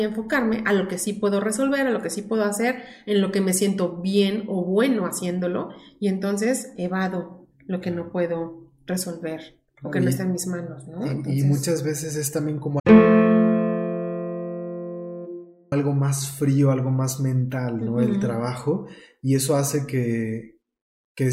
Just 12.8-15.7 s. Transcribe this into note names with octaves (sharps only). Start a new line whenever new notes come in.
F3 A3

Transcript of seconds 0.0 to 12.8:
enfocarme a lo que sí puedo resolver, a lo que sí puedo hacer, en lo que me siento bien o bueno haciéndolo, y entonces evado lo que no puedo resolver o que no está en mis manos, ¿no? Y, muchas veces es también como